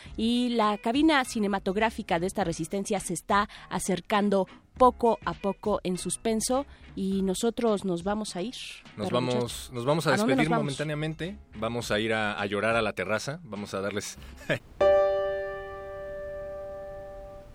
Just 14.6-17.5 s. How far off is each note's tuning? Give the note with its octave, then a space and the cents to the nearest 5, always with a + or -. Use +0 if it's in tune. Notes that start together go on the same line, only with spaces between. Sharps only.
G4 +0 D5 -5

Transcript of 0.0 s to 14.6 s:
Y la cabina cinematográfica de esta resistencia se está acercando poco a poco en suspenso y nosotros nos vamos a ir. Nos vamos, nos vamos a ¿A dónde despedir vamos? momentáneamente, vamos a ir a, a llorar a la terraza, vamos a darles